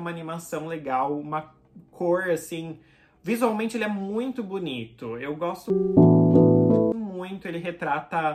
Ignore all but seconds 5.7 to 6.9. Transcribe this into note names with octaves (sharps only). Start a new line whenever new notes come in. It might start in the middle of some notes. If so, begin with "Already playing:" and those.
Already playing: F#3 G4
A2 E3 B3 D4 F#4
A2 E3 B3 D4 F#4
A3 E4 B4